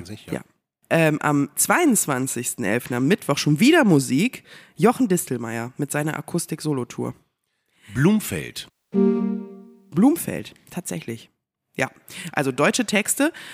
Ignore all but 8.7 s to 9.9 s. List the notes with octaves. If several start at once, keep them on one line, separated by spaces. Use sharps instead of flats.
G3 A#3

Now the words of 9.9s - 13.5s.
Blumfeld, tatsächlich. Ja, also deutsche Texte.